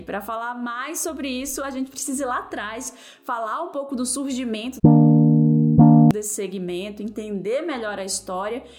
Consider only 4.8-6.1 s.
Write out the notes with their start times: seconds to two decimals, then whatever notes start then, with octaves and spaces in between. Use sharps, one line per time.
4.84 D#3 A#3 D4
5.78 D#3 A#3 D4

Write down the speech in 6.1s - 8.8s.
desse segmento, entender melhor a história.